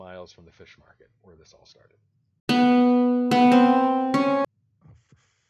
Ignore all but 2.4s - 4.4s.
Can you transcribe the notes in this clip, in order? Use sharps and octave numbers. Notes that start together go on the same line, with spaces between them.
B3
B3
C4
C#4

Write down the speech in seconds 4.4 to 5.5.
Oh,